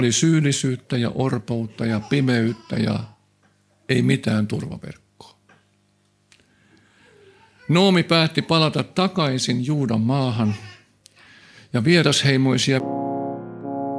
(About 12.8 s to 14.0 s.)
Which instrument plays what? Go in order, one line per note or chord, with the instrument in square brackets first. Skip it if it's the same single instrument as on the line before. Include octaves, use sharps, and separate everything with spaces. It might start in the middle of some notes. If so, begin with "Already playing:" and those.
Already playing: [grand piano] A#2 F3 G#3 B3 [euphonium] C#3
[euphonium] C#3